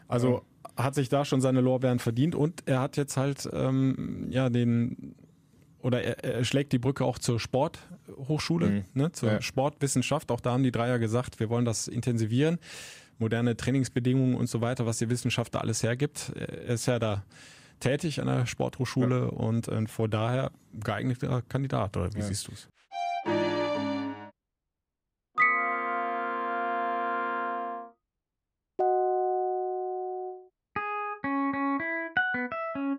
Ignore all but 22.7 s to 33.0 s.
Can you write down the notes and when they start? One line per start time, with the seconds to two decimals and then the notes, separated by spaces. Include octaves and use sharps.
22.93 F5 G5
23.26 G#2 E3 D4 D#4 F4 D5
23.75 G#2 C#4
25.38 A#3 C4 F4 D#6 B6 C#7
28.79 F#4 D#5 F#5
30.76 G#4
31.24 C#4
31.53 C#4
31.80 E4
32.17 F#5
32.34 B3
32.52 E5
32.75 C#4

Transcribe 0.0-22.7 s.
Also hat sich da schon seine Lorbeeren verdient und er hat jetzt halt ähm, ja den oder er, er schlägt die Brücke auch zur Sporthochschule, mhm. ne, zur ja. Sportwissenschaft. Auch da haben die Dreier gesagt, wir wollen das intensivieren, moderne Trainingsbedingungen und so weiter, was die Wissenschaft da alles hergibt. Er ist ja da tätig an der Sporthochschule ja. und äh, vor daher geeigneter Kandidat, oder wie ja. siehst du es?